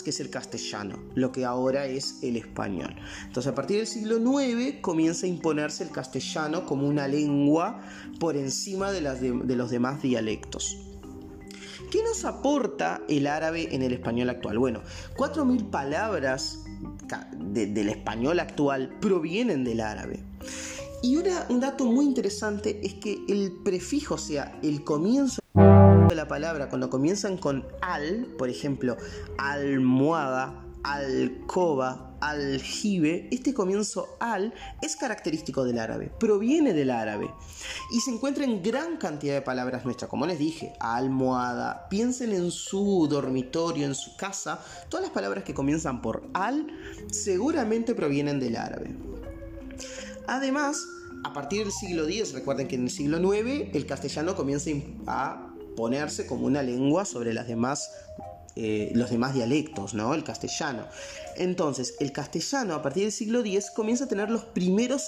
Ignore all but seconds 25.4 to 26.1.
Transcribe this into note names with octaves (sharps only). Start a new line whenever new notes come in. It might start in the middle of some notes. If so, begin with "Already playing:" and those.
G2 E3 G3